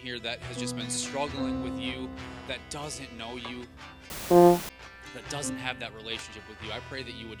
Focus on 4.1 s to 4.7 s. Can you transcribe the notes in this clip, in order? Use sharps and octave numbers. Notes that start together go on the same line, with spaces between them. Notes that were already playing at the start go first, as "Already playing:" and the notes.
F3